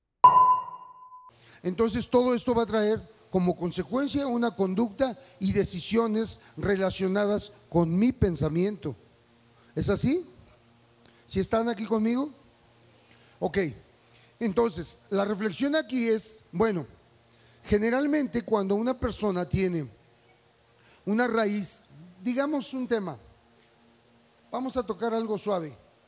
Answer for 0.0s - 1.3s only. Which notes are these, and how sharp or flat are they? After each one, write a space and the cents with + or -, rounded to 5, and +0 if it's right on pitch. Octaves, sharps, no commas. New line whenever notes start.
B5 +35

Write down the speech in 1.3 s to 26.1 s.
entonces todo esto va a traer como consecuencia una conducta y decisiones relacionadas con mi pensamiento. ¿Es así? ¿Si están aquí conmigo? Ok, entonces la reflexión aquí es, bueno, generalmente cuando una persona tiene una raíz, digamos un tema, vamos a tocar algo suave,